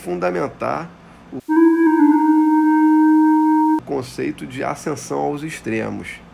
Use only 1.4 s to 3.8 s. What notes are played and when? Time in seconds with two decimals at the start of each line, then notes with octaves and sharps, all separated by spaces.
1.48 D#4
1.56 E4
1.75 E4
1.87 D#4
2.00 D4
2.12 D#4
2.64 D#4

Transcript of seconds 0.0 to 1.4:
fundamentar o